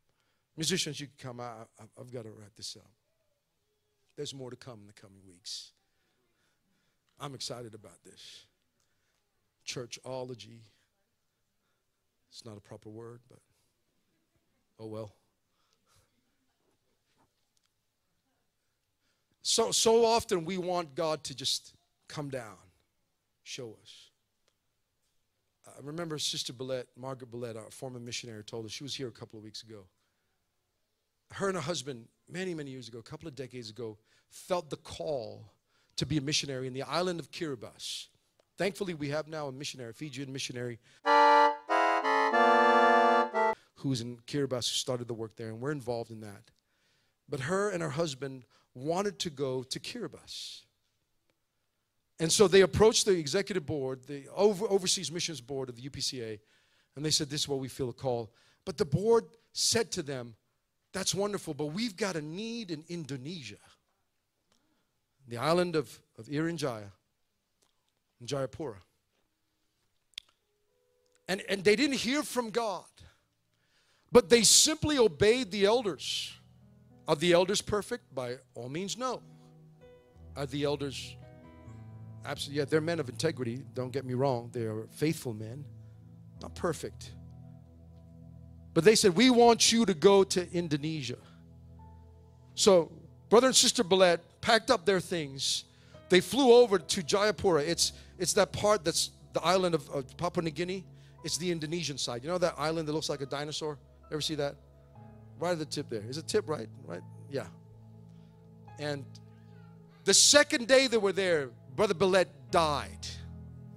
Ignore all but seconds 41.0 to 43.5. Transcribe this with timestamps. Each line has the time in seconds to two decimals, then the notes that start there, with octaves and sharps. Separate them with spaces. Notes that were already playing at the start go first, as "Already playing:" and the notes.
41.06 D4 A#4 D5 G5 G#5 B5
41.70 E4 G#4 C5 D#5 F5 F#5
42.04 C#4 A4 D#5 B5 C6
42.32 A#3 B3 F4 D5 A5
43.34 A3 G4 A#4 E5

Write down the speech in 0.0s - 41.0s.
Musicians, you can come. I, I've got to wrap this up. There's more to come in the coming weeks. I'm excited about this. Churchology. It's not a proper word, but oh well. So, so often we want God to just come down, show us. I remember Sister Billette, Margaret Billette, our former missionary, told us, she was here a couple of weeks ago her and her husband, many, many years ago, a couple of decades ago, felt the call to be a missionary in the island of Kiribati. Thankfully, we have now a missionary, a Fijian missionary,